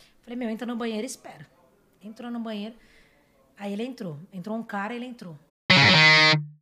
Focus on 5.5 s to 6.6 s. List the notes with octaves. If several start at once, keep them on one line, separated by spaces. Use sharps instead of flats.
F#3
C#3
G#2
F#3
D#3